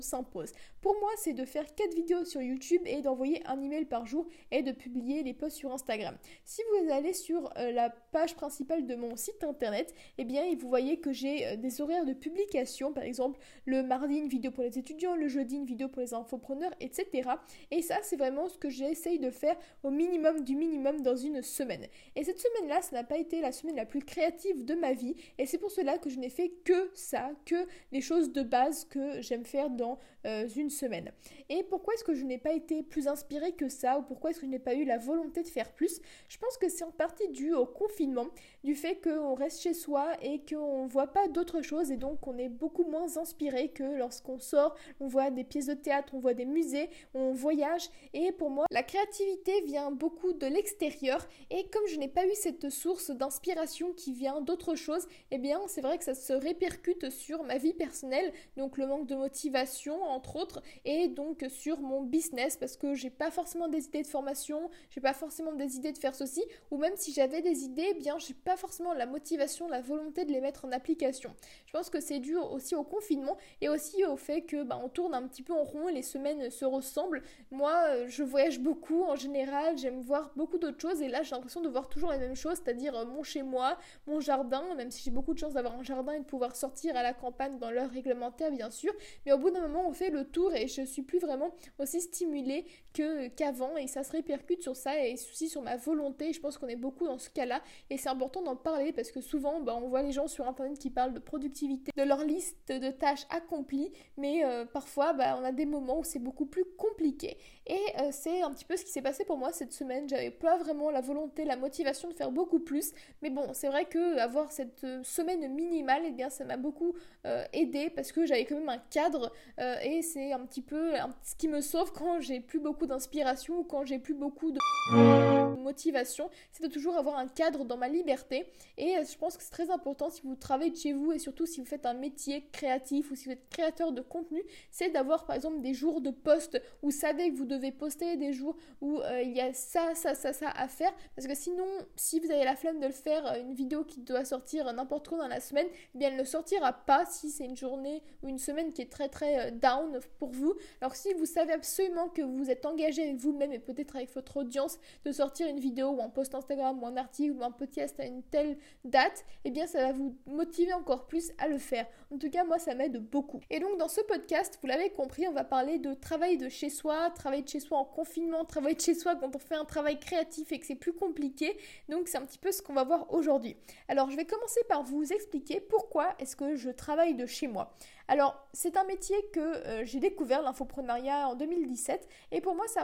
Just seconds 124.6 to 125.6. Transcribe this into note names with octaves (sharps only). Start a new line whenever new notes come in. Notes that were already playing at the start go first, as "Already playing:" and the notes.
Already playing: D6
A#2 A#3 C#4